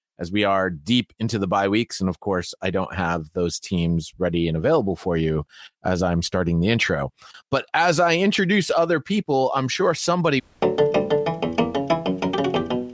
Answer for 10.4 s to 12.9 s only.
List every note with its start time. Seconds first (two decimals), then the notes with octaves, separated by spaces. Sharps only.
10.63 D2 F#3
10.78 D3
10.94 D2 G3
11.11 D3
11.27 E3
11.43 E2
11.58 E2 A#3
11.75 C#3
11.90 E3 E4
12.06 F#2
12.22 F#2 A#4
12.34 C#3 G4
12.44 F#4
12.54 E2 G4
12.71 B2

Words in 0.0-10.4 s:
as we are deep into the bye weeks. And of course, I don't have those teams ready and available for you as I'm starting the intro. But as I introduce other people, I'm sure somebody